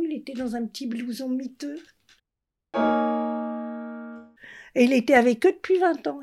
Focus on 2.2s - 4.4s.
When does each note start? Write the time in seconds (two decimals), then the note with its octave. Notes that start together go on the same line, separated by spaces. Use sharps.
2.74 A#3 D#4 A#4 C#5 G#5